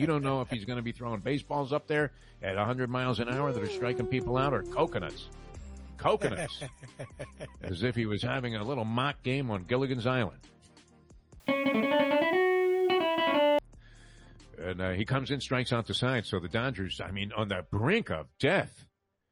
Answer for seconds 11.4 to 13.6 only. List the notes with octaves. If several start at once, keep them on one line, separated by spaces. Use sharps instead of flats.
C#4
C#4
A3
C#4
D4
C#4
D4
E4
F#4
F#4
E4
E4
C#4
D4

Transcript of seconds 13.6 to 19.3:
And uh, he comes in, strikes out the side. So the Dodgers, I mean, on the brink of death.